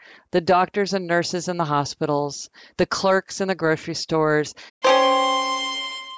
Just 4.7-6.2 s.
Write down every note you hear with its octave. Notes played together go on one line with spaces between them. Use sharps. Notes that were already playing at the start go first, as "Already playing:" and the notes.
C#4 G4 C5 C6